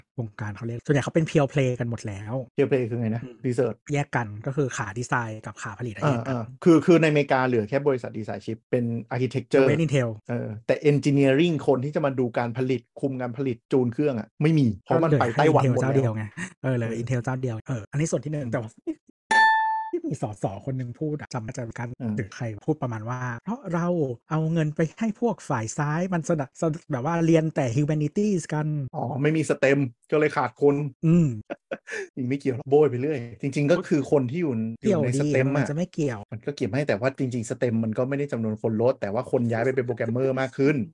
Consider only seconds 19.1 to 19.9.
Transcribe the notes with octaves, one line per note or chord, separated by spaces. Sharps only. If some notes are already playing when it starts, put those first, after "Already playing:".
A5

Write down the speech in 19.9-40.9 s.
มีสอสอคนหนึ่งพูดอะจำมาจากการอืมถึงใครพูดประมาณว่า เพราะเรา เอาเงินไปให้พวกฝ่ายซ้ายมันสนับสนุนแบบว่าเรียนแต่ humanities กัน อ๋อ ไม่มี STEM ก็เลยขาดคนอืม จริงไม่เกี่ยวหรอกโบ้ยไปเรื่อย จริง ๆ ก็คือคนที่อยู่อเกี่ยวยู่ในดี STEM มันอะจะไม่เกี่ยว มันก็เกี่ยวให้แต่ว่าจริง ๆ STEM มันก็ไม่ได้จำนวนคนลด แต่ว่าคนย้ายไปเป็นโปรแกรมเมอร์มากขึ้น